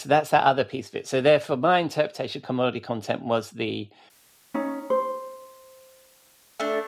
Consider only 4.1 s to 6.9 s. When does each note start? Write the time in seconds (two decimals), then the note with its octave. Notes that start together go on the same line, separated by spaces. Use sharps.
4.54 C#4 D#4
4.90 C5
6.60 A3 D4